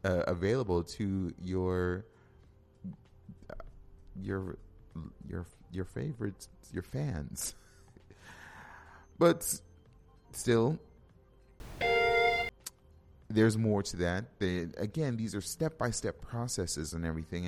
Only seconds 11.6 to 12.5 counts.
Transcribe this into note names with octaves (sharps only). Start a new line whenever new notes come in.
G4 A4 A#4 F5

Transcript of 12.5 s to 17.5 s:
there's more to that. They, again, these are step by step processes and everything,